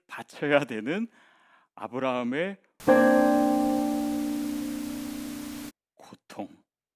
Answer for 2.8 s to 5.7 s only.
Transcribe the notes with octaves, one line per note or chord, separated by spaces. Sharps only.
A#3 C4 D4 C5 G5 G#6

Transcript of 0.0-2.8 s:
바쳐야 되는 아브라함의